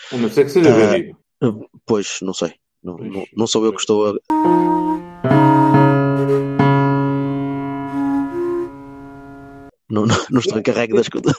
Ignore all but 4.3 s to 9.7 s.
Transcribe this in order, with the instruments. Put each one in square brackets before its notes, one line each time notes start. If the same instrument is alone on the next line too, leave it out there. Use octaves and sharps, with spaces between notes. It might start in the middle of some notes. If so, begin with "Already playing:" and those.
Already playing: [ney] D#4
[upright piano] F3
C3
[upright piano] C#3 [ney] D#4
[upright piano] C#3
[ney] G#4
G#4
[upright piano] C#3
[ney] C#4
F4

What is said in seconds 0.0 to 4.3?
A não ser que seja Ah, vendido. Pois, não sei. Não, não, não sou eu que estou a,